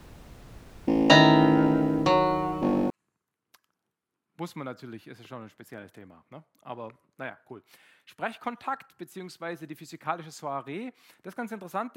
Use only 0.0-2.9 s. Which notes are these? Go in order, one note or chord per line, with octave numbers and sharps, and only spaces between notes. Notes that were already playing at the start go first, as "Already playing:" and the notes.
A1
D#3 E4 A#5
F#3
G1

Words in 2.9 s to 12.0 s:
Muss man natürlich, ist ja schon ein spezielles Thema. Ne? Aber naja, cool. Sprechkontakt bzw. die physikalische Soiree, das ist ganz interessant.